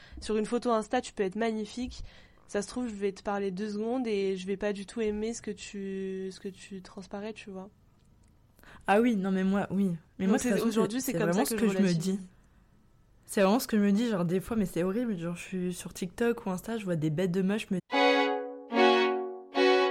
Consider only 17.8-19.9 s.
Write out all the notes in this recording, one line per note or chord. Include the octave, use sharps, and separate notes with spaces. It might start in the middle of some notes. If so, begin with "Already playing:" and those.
C#4 G#4 B4 F#5
A#3 C#4 F#4
C#4 F#4 B4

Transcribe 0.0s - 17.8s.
Sur une photo Insta, tu peux être magnifique. Ça se trouve, je vais te parler deux secondes et je vais pas du tout aimer ce que tu, ce que tu transparais, tu vois. Ah oui, non mais moi, oui. Mais Donc moi, aujourd'hui, c'est comme vraiment ça que ce que je je me dis. C'est vraiment ce que je me dis, genre des fois, mais c'est horrible. Genre, je suis sur TikTok ou Insta, je vois des bêtes de meufs, je me